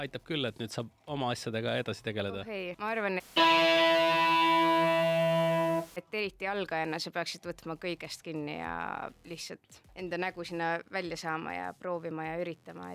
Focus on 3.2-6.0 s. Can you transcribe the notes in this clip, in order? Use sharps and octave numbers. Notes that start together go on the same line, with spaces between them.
E3 E4